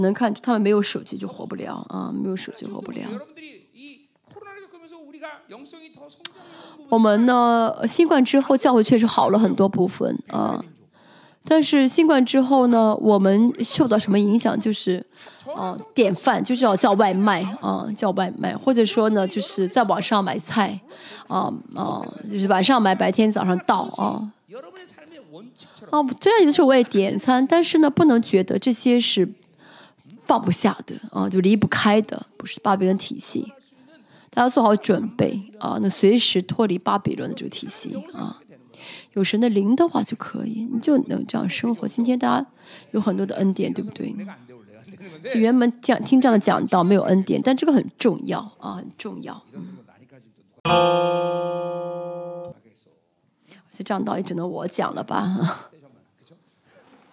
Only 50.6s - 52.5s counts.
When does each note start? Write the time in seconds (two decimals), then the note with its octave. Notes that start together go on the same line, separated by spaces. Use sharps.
50.65 E3 F3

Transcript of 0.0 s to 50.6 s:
我能看出他们没有手机就活不了啊，没有手机活不了。我们呢，新冠之后教会确实好了很多部分啊，但是新冠之后呢，我们受到什么影响？就是啊，点饭就是要叫外卖啊，叫外卖，或者说呢，就是在网上买菜啊啊，就是晚上买，白天早上到啊。哦，虽然有的时候我也点餐，但是呢，不能觉得这些是。放不下的啊，就离不开的，不是巴比伦体系。大家做好准备啊，那随时脱离巴比伦的这个体系啊。有神的灵的话就可以，你就能这样生活。今天大家有很多的恩典，对不对？原本讲听这样的讲道没有恩典，但这个很重要啊，很重要。